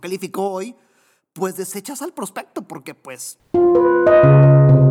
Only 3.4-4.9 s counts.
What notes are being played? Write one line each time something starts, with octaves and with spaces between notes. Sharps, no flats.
F4
B4
D#5
C#3
D#5
C3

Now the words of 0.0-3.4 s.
calificó hoy, pues desechas al prospecto, porque pues